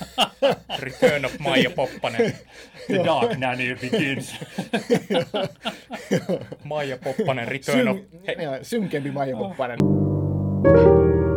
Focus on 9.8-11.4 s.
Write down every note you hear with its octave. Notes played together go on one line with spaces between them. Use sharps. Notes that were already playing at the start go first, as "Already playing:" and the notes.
Already playing: G1 G2 D#3 G3
E1 E2 D#3 G3 C#5
A#4
G4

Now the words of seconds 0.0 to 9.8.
Return of Maija Poppanen. The Dark Nanny Begins. Maija Poppanen, Return of... Syn, Hei, joo, synkempi Maija Poppanen.